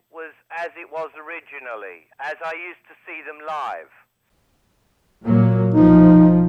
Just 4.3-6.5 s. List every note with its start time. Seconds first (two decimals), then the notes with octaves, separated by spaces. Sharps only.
5.23 A#2 F#3 A#3
5.75 B1 F3 D#4